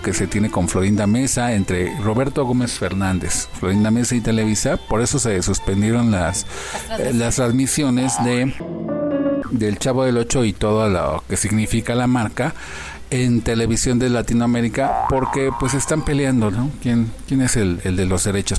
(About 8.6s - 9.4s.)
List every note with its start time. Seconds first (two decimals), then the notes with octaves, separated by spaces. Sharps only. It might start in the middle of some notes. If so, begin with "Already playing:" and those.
Already playing: F1 F2 E3 A3
8.88 D4
9.11 C#4